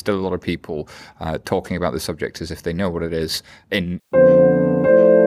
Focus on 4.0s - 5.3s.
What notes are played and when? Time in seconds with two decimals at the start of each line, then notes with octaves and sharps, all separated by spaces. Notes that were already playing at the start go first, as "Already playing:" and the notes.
4.13 F2 D3 F3 B3 C5
4.84 F3 A3 E4 A4 C5 D5